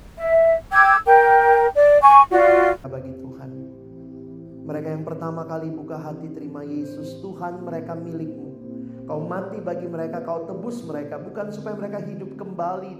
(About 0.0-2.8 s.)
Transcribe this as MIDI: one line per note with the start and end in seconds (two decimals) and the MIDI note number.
0.18 0.55 76
0.72 0.95 79
0.72 0.95 86
0.72 0.95 88
0.72 0.95 92
1.06 1.67 70
1.06 1.67 79
1.75 1.98 74
2.02 2.22 80
2.02 2.22 85
2.31 2.69 65
2.31 2.69 66
2.31 2.69 74